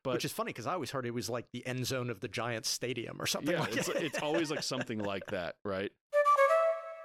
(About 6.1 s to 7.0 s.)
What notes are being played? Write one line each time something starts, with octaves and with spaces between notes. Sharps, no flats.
D5
D6
C#5
E5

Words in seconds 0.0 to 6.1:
but- Which is funny because I always heard it was like the end zone of the Giants stadium or something yeah, like it's, that. it's always like something like that, right?